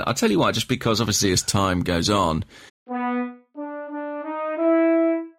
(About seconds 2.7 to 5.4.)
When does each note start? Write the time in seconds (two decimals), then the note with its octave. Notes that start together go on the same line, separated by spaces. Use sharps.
2.90 B3
3.57 D4
3.90 D4
4.24 D#4
4.58 E4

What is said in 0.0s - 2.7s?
I'll tell you why. Just because obviously as time goes on,